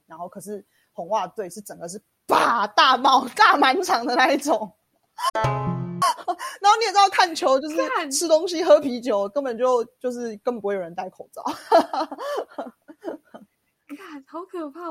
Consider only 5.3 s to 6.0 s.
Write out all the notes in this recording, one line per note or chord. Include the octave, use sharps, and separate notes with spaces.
A3
C3 G#3
F3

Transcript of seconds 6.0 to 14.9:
然后你也知道看球就是吃东西喝啤酒，根本就就是根本不会有人戴口罩。看，好可怕！